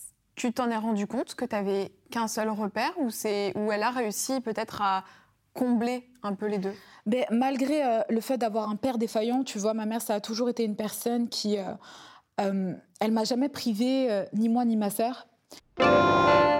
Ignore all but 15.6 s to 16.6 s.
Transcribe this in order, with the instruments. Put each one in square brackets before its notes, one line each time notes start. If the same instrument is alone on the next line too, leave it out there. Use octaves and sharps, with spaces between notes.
[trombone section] A1 D2 G2 [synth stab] C4 D5 A5 [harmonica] F4
[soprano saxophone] D4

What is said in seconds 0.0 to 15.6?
tu t'en es rendu compte que tu qu'un seul repère ou, ou elle a réussi peut-être à combler un peu les deux? Ben, Malgré euh, le fait d'avoir un père défaillant, tu vois, ma mère, ça a toujours été une personne qui... Euh, euh, elle m'a jamais privé, ni moi ni ma sœur,